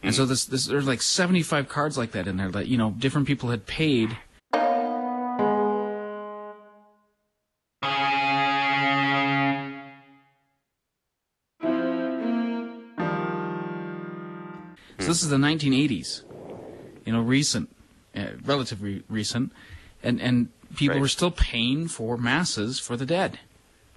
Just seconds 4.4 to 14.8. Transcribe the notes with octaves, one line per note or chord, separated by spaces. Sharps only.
A#3 B3 D#4 C#5
G#3
C#3 G#4
F3 C4 E4
A#3
D#3 F3 G3